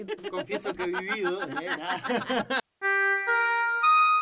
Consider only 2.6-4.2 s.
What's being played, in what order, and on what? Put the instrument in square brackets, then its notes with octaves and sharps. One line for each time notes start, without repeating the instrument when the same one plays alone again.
[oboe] G4
A#4
D#6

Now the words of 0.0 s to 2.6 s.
Confieso que he vivido. eh.